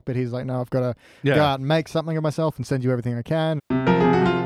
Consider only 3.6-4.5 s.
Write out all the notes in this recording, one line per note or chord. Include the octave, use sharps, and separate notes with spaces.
C3
F3 A#4
C3 G#4
F#4
F3 F4